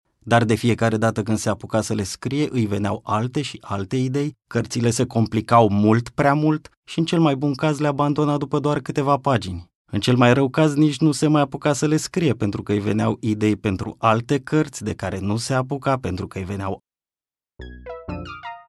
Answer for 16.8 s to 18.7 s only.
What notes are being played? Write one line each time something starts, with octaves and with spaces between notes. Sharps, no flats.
B1 G#6
B4 E5
B1 F2 D3 F3 E6 D#7
D6 D#6 F6
F5 A#5 D#6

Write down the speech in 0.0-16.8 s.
Dar de fiecare dată când se apuca să le scrie, îi veneau alte și alte idei, cărțile se complicau mult prea mult și în cel mai bun caz le abandona după doar câteva pagini. În cel mai rău caz nici nu se mai apuca să le scrie pentru că îi veneau idei pentru alte cărți de care nu se apuca, pentru că îi veneau